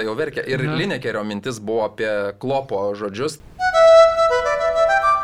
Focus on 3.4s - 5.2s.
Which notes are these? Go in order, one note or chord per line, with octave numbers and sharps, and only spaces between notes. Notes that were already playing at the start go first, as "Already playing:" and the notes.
F#5
E5
E5
B4
D5
E5
E5
G5
D6